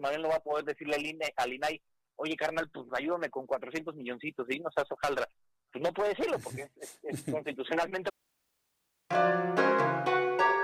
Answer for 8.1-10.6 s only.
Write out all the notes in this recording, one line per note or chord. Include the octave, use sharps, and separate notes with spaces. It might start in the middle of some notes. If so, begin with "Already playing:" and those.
F3 F#3 D5
G#3 C#4 F#4 G#4 A#4 C5
C#3 E3
F#4 B4 F#5
G4 C#5 A#5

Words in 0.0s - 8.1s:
Manuel no va a poder decirle al INAI, al INAI oye carnal, pues ayúdame con 400 milloncitos y no seas hojaldra. Pues no puede decirlo porque es, constitucionalmente